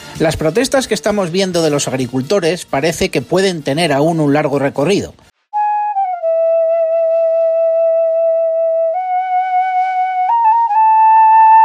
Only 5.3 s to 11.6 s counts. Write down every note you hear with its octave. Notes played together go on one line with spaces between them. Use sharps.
G#5
G5
F#5
F5
E5
F#5
A#5
A5
A#5
G#5
A5